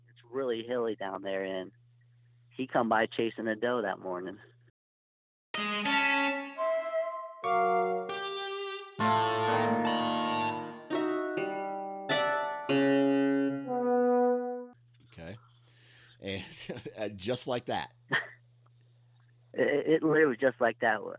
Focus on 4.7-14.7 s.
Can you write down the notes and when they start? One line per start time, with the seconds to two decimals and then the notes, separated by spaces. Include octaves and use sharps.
5.55 G#3 D#5
5.86 C#4 A5 B6
6.57 E5 C6
7.44 F#3 A#4 F5 C#6 D6
8.09 G4
9.00 A2 A3 F4
9.47 A#2 D#3
9.85 A5 B5
10.90 D#4 F#4 E5
11.37 G3
12.09 D5 E5 F#5 A5
12.69 C#3
13.67 B3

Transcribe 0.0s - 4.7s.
It's really hilly down there, and he come by chasing a doe that morning.